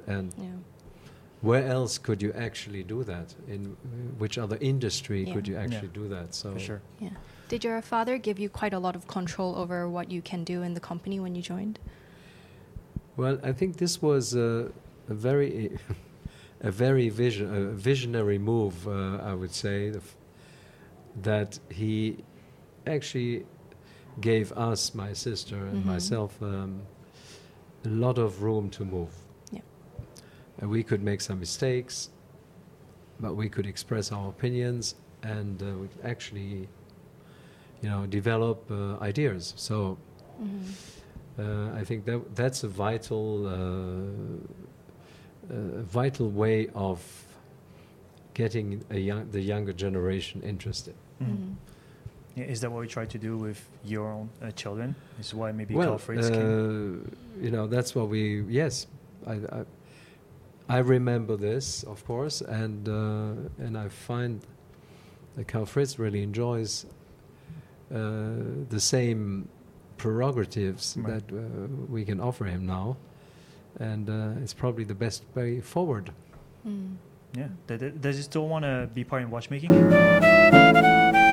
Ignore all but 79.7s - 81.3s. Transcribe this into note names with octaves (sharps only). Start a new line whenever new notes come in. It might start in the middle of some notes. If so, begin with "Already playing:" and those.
Already playing: A#1 G#2 E3 G#3 C#4
D5
E5
E3 A3 C#4 E4 F5
F5
F#5
G5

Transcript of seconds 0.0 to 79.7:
And Yeah. where else could you actually do that? In which other industry Yeah. could you Yeah. actually do that? So For sure. Yeah. Did your father give you quite a lot of control over what you can do in the company when you joined? Well, I think this was a, a very, a very vision, a visionary move. Uh, I would say that he actually gave us, my sister and Mhm. myself, um, a lot of room to move. Yeah. And we could make some mistakes, but we could express our opinions and uh, we could actually, you know, develop uh, ideas. So. Mm-hmm. Uh, I think that that's a vital, uh, uh, vital way of getting a young, the younger generation interested. Mhm. Mm-hmm. Yeah, is that what we try to do with your own uh, children? Is why maybe well, Carl Fritz came? uh, you know, that's what we. Yes, I, I, I remember this, of course, and uh, and I find that Carl Fritz really enjoys uh, the same prerogatives Right. that uh, we can offer him now, and uh, it's probably the best way forward. Mm. Yeah. Does, does he still want to be part in watchmaking?